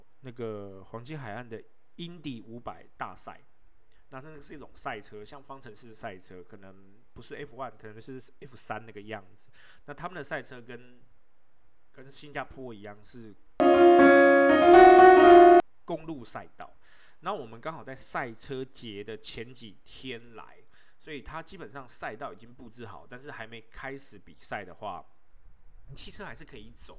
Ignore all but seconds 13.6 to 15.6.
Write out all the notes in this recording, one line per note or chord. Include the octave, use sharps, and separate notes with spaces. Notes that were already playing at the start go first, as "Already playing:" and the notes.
Already playing: C#4 D#4 F4
F4
C#4
D#4
F4
F#4
F#4
D#4
F4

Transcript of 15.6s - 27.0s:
公路赛道。那我们刚好在赛车节的前几天来。所以它基本上赛道已经布置好，但是还没开始比赛的话，汽车还是可以走。